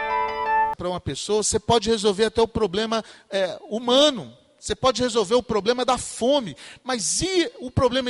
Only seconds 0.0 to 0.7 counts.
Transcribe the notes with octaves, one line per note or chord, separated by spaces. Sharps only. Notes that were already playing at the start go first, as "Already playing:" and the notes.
Already playing: A3 D4 A4
B5
B5
A5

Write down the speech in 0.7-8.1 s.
para uma pessoa, você pode resolver até o problema é, humano. Você pode resolver o problema da fome. Mas e o problema